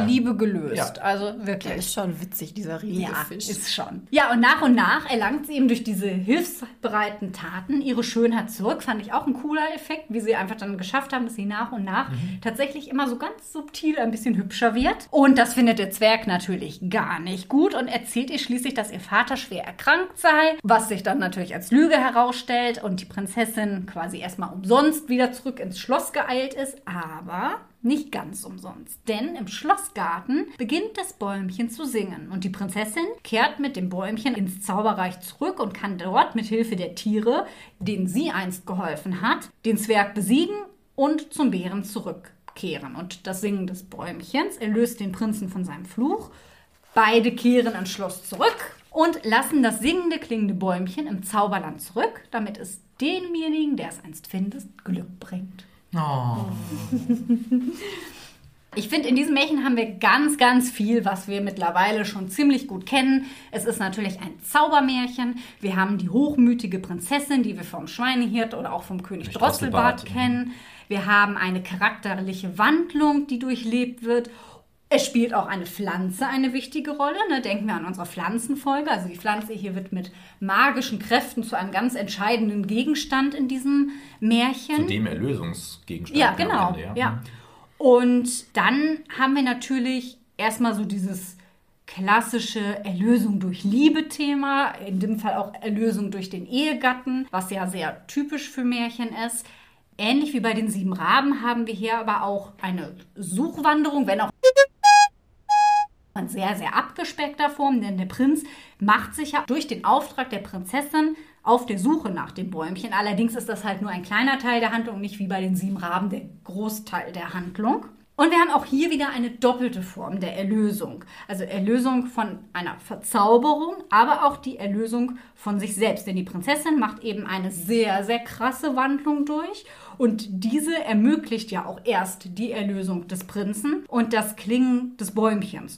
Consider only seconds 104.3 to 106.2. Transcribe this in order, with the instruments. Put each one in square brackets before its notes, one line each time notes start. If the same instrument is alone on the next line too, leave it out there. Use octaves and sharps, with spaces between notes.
[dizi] C5
C#5
G#5
G#5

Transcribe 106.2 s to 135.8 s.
in sehr, sehr abgespeckter Form, denn der Prinz macht sich ja durch den Auftrag der Prinzessin auf der Suche nach dem Bäumchen. Allerdings ist das halt nur ein kleiner Teil der Handlung, nicht wie bei den sieben Raben der Großteil der Handlung. Und wir haben auch hier wieder eine doppelte Form der Erlösung. Also Erlösung von einer Verzauberung, aber auch die Erlösung von sich selbst. Denn die Prinzessin macht eben eine sehr, sehr krasse Wandlung durch. Und diese ermöglicht ja auch erst die Erlösung des Prinzen und das Klingen des Bäumchens.